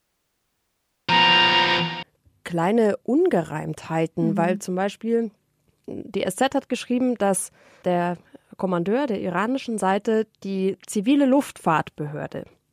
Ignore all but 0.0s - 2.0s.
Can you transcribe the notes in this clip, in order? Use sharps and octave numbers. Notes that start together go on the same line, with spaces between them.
F3 B3 A#5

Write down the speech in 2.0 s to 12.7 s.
kleine Ungereimtheiten, mhm. weil zum Beispiel die SZ hat geschrieben, dass der Kommandeur der iranischen Seite die zivile Luftfahrtbehörde